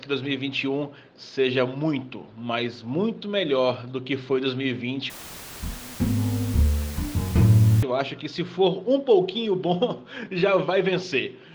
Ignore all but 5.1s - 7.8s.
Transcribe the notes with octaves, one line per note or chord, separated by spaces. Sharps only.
B3
G#1 B3
D2
D4
F#2
F#2 A2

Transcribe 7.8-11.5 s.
Eu acho que se for um pouquinho bom, já vai vencer.